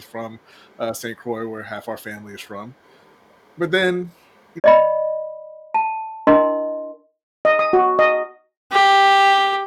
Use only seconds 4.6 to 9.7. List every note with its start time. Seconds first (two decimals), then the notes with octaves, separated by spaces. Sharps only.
4.64 D5 D#5 B5
5.74 A5
6.27 D4 E4 A#4 D#5 C6
7.45 D#5
7.59 D#6
7.73 F#4
7.99 D#5
8.72 G4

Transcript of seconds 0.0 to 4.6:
from uh, St. Croix, where half our family is from. But then, you